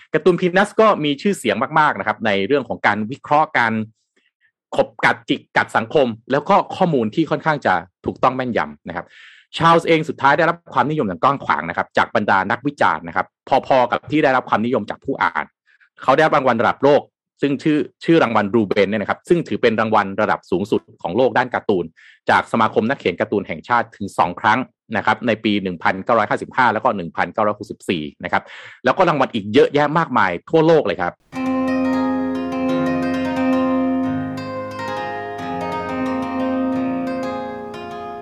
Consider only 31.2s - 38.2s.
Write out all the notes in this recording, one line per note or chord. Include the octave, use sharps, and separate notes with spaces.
F2 F3 C4
C4
D#5
A#4
G#4
F4
C4
F2 D#3 F4
D#5
C5
F4
D#4
C4
F4
G#2 D#3
C5
C5
A#4
G#4
F4
F2 F3 G#4
D#4
D#4
C4
A#3
C4
D#4
A#2 F3
C5
G#4
F4
G#4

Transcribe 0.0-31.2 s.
การ์ตูนพีนัสก็มีชื่อเสียงมากๆนะครับ ในเรื่องของการวิเคราะห์การขบกัดจิกกัดสังคม แล้วก็ข้อมูลที่ค่อนข้างจะถูกต้องแม่นยำนะครับชาลส์เองสุดท้ายได้รับความนิยมอย่างกว้างขวางนะครับ จากบรรดานักวิจารณ์นะครับพอๆกับที่ได้รับความนิยมจากผู้อ่านเขาได้รับรางวัลระดับโลกซึ่งชื่อชื่อรางวัลรูเบนเนี่ยนะครับ ซึ่งถือเป็นรางวัลระดับสูงสุดของโลกด้านการ์ตูนจากสมาคมนักเขียนการ์ตูนแห่งชาติถึงสองครั้งนะครับ ในปี 1955 แล้วก็ 1964 นะครับ แล้วก็รางวัลอีกเยอะแยะมากมายทั่วโลกเลยครับ